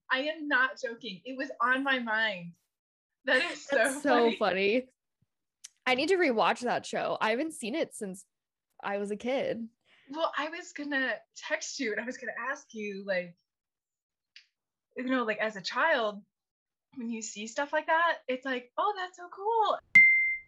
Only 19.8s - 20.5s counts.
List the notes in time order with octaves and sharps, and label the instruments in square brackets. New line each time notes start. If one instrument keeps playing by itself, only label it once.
[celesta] C7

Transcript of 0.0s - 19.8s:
I am not joking. It was on my mind. That is so, so funny. funny. I need to rewatch that show. I haven't seen it since I was a kid. Well, I was gonna text you and I was gonna ask you, like, you know, like as a child, when you see stuff like that, it's like, oh, that's so cool.